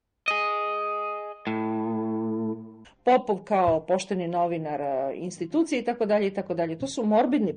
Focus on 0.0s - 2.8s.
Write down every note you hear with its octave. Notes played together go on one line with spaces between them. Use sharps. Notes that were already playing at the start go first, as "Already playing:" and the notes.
G#4 D#5
A2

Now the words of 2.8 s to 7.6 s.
Popov kao pošteni novinar institucije i tako dalje i tako dalje. To su morbidni